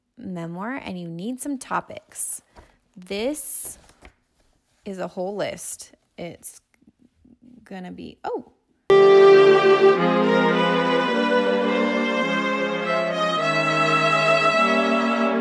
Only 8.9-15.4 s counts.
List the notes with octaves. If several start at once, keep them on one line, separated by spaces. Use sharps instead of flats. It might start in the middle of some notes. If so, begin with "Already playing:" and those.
Already playing: D3 F3 A3 G4
F3 G#3 C4 G#4
A#4
B4
G3 A#3 D4
C5
F3 G#3 C#4
E5
D#5
D#3 G#3 C#4 E5
G3 A#3 C#4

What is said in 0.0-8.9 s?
memoir and you need some topics, this is a whole list. It's gonna be, oh,